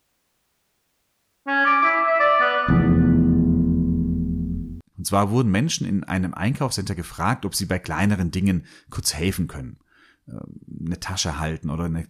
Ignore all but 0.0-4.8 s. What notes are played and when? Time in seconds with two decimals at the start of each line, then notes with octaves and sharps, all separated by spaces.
1.47 C#4
1.66 D6
1.84 E4
2.07 E5
2.20 D5
2.41 B3
2.68 F1 E2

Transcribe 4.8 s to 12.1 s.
Und zwar wurden Menschen in einem Einkaufscenter gefragt, ob sie bei kleineren Dingen kurz helfen können. Ähm, eine Tasche halten oder eine